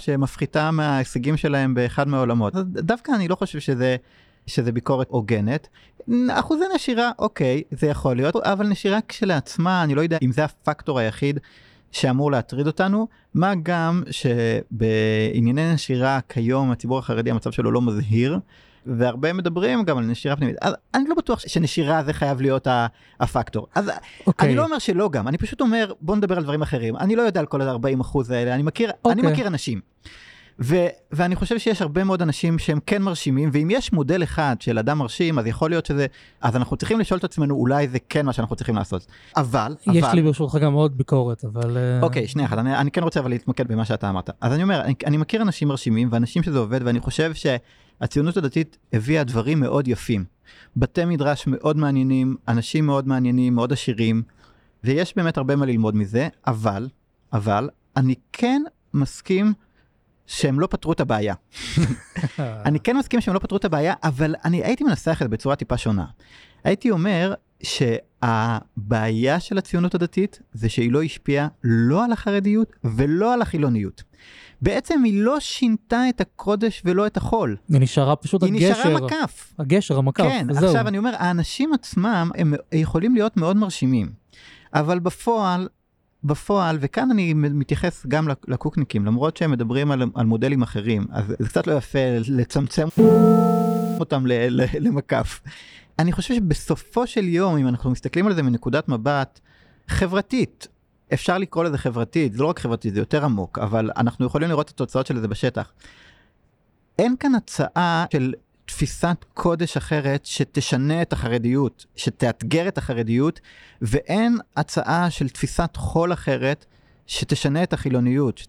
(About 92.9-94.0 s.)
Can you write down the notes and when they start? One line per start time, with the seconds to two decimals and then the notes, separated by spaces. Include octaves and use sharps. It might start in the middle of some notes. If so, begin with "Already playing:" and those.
92.97 F3 A3 A#3 A4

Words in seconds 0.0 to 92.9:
שמפחיתה מההישגים שלהם באחד מהעולמות. דווקא אני לא חושב שזה, שזה ביקורת הוגנת. אחוזי נשירה, אוקיי, זה יכול להיות, אבל נשירה כשלעצמה, אני לא יודע אם זה הפקטור היחיד שאמור להטריד אותנו, מה גם שבענייני נשירה כיום הציבור החרדי המצב שלו לא מזהיר. והרבה מדברים גם על נשירה פנימית אז אני לא בטוח שנשירה זה חייב להיות הפקטור אז okay. אוקיי. אני לא אומר שלא גם אני פשוט אומר בוא נדבר על דברים אחרים אני לא יודע על כל ה-40 אחוז האלה אני מכיר okay. אני אוקיי. מכיר אנשים. ו- ואני חושב שיש הרבה מאוד אנשים שהם כן מרשימים ואם יש מודל אחד של אדם מרשים אז יכול להיות שזה אז אנחנו צריכים לשאול את עצמנו אולי זה כן מה שאנחנו צריכים לעשות אבל יש אבל, לי ברשותך גם עוד ביקורת אבל אה, אוקיי שנייה אחת אני, אני כן רוצה אבל להתמקד במה שאתה אמרת אז אני אומר אני, אני מכיר אנשים מרשימים ואנשים שזה עובד ואני חושב שהציונות הדתית הביאה דברים מאוד יפים. בתי מדרש מאוד מעניינים אנשים מאוד מעניינים מאוד עשירים ויש באמת הרבה מה ללמוד מזה אבל אבל אני כן מסכים. שהם לא פתרו את הבעיה. אני כן מסכים שהם לא פתרו את הבעיה, אבל אני הייתי מנסח את זה בצורה טיפה שונה. הייתי אומר שהבעיה של הציונות הדתית זה שהיא לא השפיעה לא על החרדיות ולא על החילוניות. בעצם היא לא שינתה את הקודש ולא את החול. היא נשארה פשוט היא הגשר, נשארה מקף. הגשר המקף, כן, וזהו. עכשיו אני אומר, האנשים עצמם הם יכולים להיות מאוד מרשימים, אבל בפועל בפועל, וכאן אני מתייחס גם לקוקניקים, למרות שהם מדברים על, על מודלים אחרים, אז זה קצת לא יפה לצמצם